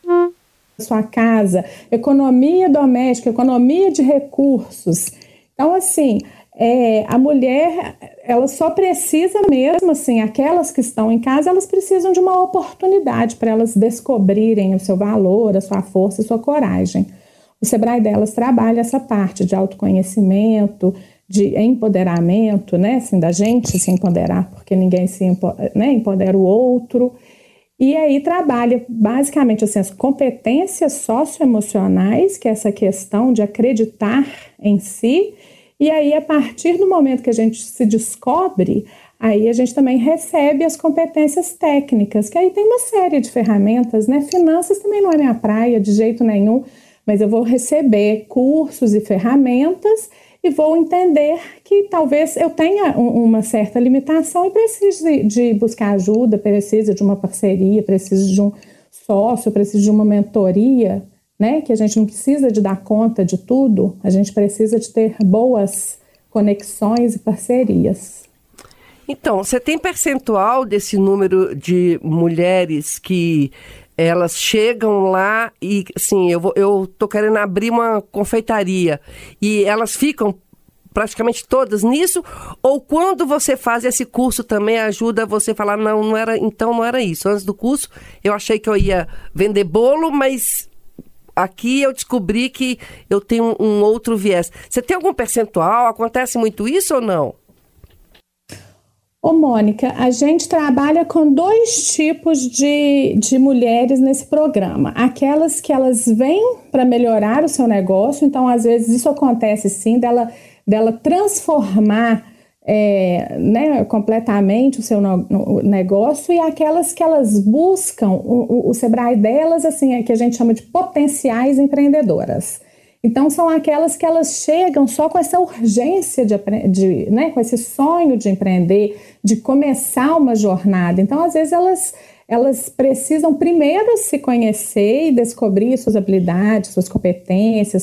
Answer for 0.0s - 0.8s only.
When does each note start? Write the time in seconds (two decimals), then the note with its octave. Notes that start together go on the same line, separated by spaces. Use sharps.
0.06 F4